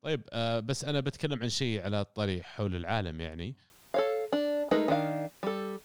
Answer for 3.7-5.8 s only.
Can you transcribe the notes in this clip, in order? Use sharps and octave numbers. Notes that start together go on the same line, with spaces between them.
A4 C#5 F5
D4
G#3 A3 D#4 A#4 B4
D#3 D4 F5
G3 A4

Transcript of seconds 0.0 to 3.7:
طيب آه بس أنا بتكلم عن شيء على الطريق حول العالم يعني.